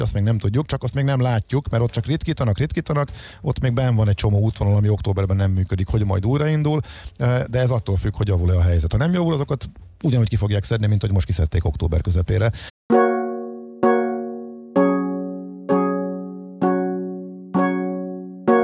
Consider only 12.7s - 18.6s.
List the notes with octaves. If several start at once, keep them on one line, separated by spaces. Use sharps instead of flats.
A#3 F#4 C#5
A#3 F#4 C#5
F#3 C#4 G#4 C#5
F#3 C#4 G#4 C#5
F#3 C#4 F#4 C#5
F#3 C#4 F#4 C#5
A#3 F#4 C#5